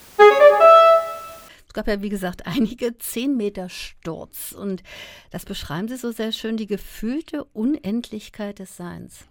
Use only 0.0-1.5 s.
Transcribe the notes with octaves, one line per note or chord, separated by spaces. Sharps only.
G#4
C#5
D5
G#4
E5